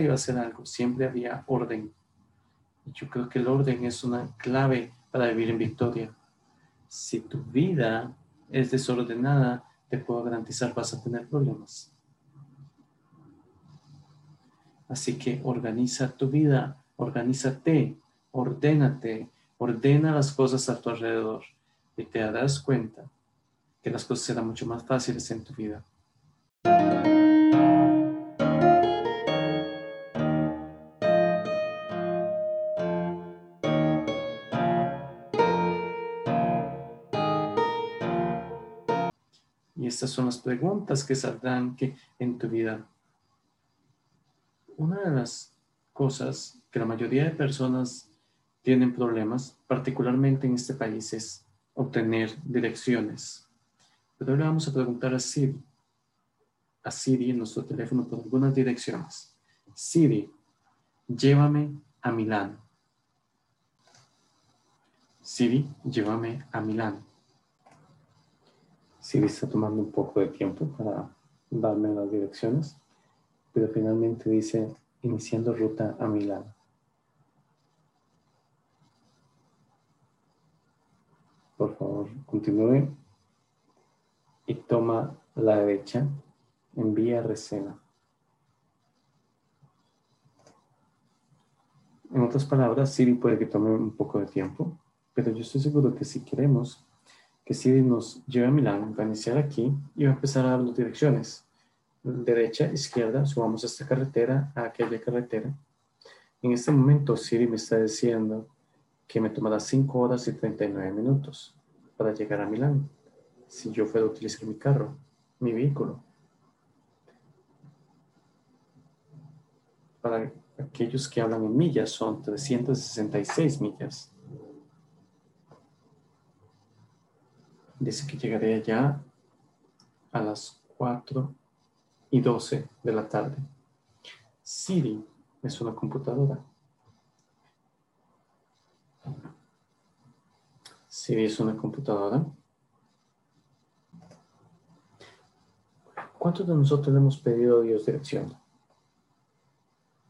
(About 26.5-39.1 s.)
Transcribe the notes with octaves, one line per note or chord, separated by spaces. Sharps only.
G#2 F3 F4
D#4
C#4
D#4
F2 C#3 F3
D#2 D#3 C#4
F4
G#4
A#4
F2 D#3 C#5
D#2 D#3
G#2 F3 D#5
D#5
G#2 F3
F2 F3
D#2 D#3 C#5
C#5
D#2 C#3 F3
G#4
F2 F3 A#4
D#2 C#3 F3
G#2 D#3 G#4
A#4
D#2 C#3 F3
C#3 F3 A#4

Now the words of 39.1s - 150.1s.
Y estas son las preguntas que saldrán que en tu vida. Una de las cosas que la mayoría de personas tienen problemas, particularmente en este país, es obtener direcciones. Pero ahora vamos a preguntar a Siri, a Siri en nuestro teléfono por algunas direcciones. Siri, llévame a Milán. Siri, llévame a Milán. Siri está tomando un poco de tiempo para darme las direcciones, pero finalmente dice iniciando ruta a Milán. Por favor, continúe y toma la derecha en vía Resena. En otras palabras, Siri puede que tome un poco de tiempo, pero yo estoy seguro que si queremos que Siri nos lleve a Milán, va a iniciar aquí y va a empezar a darnos direcciones. Derecha, izquierda, subamos esta carretera a aquella carretera. En este momento Siri me está diciendo que me tomará 5 horas y 39 minutos para llegar a Milán, si yo fuera a utilizar mi carro, mi vehículo. Para aquellos que hablan en millas son 366 millas. Dice que llegaré allá a las 4 y 12 de la tarde. Siri es una computadora. Siri es una computadora. ¿Cuántos de nosotros hemos pedido a Dios dirección?